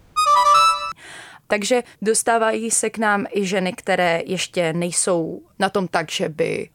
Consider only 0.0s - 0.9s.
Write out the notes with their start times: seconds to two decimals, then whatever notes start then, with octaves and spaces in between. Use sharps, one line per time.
0.17 D#6
0.27 D5
0.36 B5
0.45 D5
0.54 E6